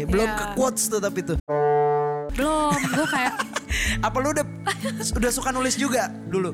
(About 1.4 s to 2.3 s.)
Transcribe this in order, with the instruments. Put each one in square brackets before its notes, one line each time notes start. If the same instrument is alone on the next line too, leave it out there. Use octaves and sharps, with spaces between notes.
[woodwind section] D3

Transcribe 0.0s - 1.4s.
Belum Iya. ke quotes tuh tapi tuh.